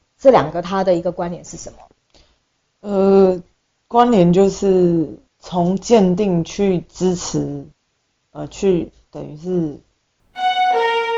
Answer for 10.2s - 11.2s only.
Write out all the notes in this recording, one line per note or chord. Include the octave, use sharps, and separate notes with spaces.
F#5
A#4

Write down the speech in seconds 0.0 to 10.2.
这两个它的一个关联是什么？呃，关联就是从鉴定去支持，呃，去等于是